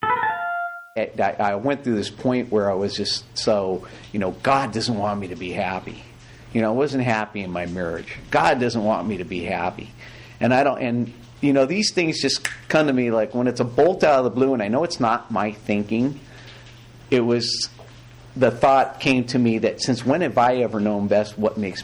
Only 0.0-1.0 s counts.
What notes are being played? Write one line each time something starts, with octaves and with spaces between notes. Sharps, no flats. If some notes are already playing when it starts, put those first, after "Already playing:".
A4
B4
A#4
A5
F5